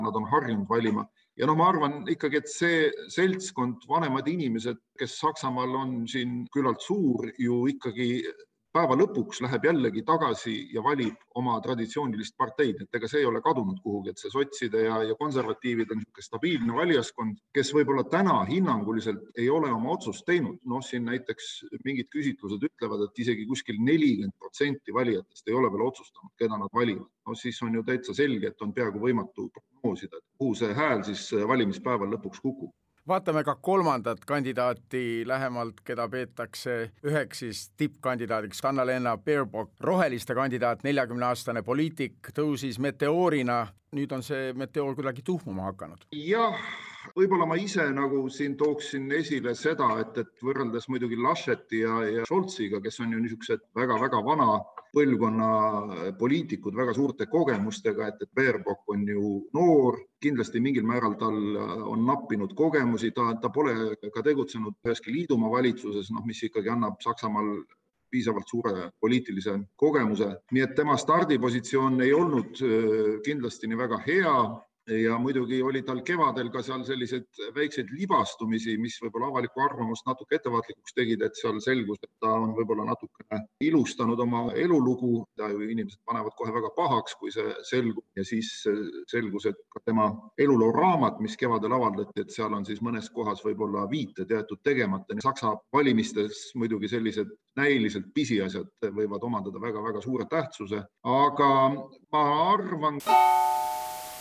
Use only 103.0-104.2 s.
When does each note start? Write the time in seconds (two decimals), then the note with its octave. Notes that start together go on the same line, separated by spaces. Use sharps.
103.06 F#4 A4 D#5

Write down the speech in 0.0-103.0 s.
nad on harjunud valima. ja noh, ma arvan ikkagi, et see seltskond, vanemad inimesed, kes Saksamaal on siin küllalt suur, ju ikkagi päeva lõpuks läheb jällegi tagasi ja valib oma traditsioonilist parteid, et ega see ei ole kadunud kuhugi, et see sotside ja, ja konservatiivid on niisugune stabiilne valijaskond, kes võib-olla täna hinnanguliselt ei ole oma otsust teinud. noh, siin näiteks mingid küsitlused ütlevad, et isegi kuskil nelikümmend protsenti valijatest ei ole veel otsustanud, keda nad valivad. no siis on ju täitsa selge, et on peaaegu võimatu prognoosida, kuhu see hääl siis valimispäeval lõpuks kukub vaatame ka kolmandat kandidaati lähemalt, keda peetakse üheks siis tippkandidaadiks, Anna-Lena Baerbock, roheliste kandidaat, neljakümneaastane poliitik, tõusis meteoorina, nüüd on see meteoor kuidagi tuhmuma hakanud. jah, võib-olla ma ise nagu siin tooksin esile seda, et, et võrreldes muidugi Lascheti ja, ja Scholziga, kes on ju niisugused väga-väga vana põlvkonna poliitikud väga suurte kogemustega, et, et Baerbock on ju noor, kindlasti mingil määral tal on nappinud kogemusi, ta, ta pole ka tegutsenud üheski liidumaa valitsuses, noh, mis ikkagi annab Saksamaal piisavalt suure poliitilise kogemuse, nii et tema stardipositsioon ei olnud äh, kindlasti nii väga hea. Ja muidugi oli tal kevadel ka seal selliseid väikseid libastumisi, mis võib-olla avalikku arvamust natuke ettevaatlikuks tegid, et seal selgus, et ta on võib-olla natukene ilustanud oma elulugu, mida ju inimesed panevad kohe väga pahaks, kui see selgub. Ja siis selgus, et ka tema elulooraamat, mis kevadel avaldati, et seal on siis mõnes kohas võib-olla viited jäetud tegemata. Saksa valimistes muidugi sellised näiliselt pisiasjad võivad omandada väga-väga suure tähtsuse, aga ma arvan